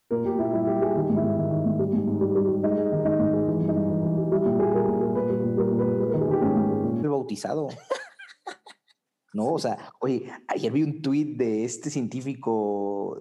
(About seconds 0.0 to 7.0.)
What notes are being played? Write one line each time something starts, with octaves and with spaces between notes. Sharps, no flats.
A#2 A#4
A#2 G4
A#2 E4
G3 E4
G3 G4
G3 G#4
D#3 G4
G#2
E4
G#2
D#3
D#3
G#2
G3
G#2
G#2
G3
G3
G3
G#3 D#4
G#3
D#3
G#3 D#4
G#2
G#3
E3
G2
D#4
G2
E3
E3
G3
G3 E4
A#2 G4
A#2 G#4
G3 A#4
A#2
G3 A#4
A#2 B4
G3
A#2
G3 A#4
A#2
B4
A#2
G#3 B4
D#3 A#4
G#4
D#3 G4
G#2 C#4
G#2
G#3
A#2